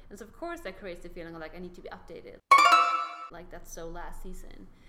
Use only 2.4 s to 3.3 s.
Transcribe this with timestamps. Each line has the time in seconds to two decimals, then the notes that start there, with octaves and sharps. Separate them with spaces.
2.51 C#6
2.58 D6
2.65 F5
2.72 E6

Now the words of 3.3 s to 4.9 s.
like that's so last season.